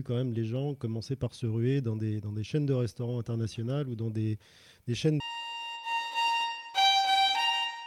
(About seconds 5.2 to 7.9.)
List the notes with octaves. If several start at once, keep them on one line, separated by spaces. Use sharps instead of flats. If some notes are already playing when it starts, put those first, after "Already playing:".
Already playing: A#5
A#5
A#5
G5
G5
A#5